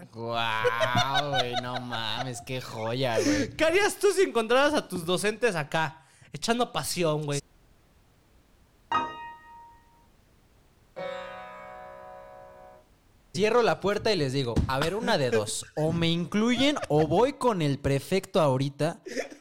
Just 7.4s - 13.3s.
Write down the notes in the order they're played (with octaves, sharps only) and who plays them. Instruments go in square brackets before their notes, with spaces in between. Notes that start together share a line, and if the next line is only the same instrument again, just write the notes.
[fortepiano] A#5 D#6
[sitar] B2 F#3 [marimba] C5